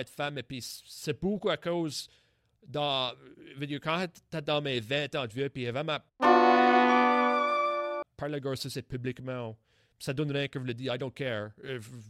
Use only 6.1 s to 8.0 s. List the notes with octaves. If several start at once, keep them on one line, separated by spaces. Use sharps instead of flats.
B3 D4 F4 F#4
D6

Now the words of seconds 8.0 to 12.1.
parler de ça, c'est publiquement, ça donne rien que je le dis, I don't care. Euh,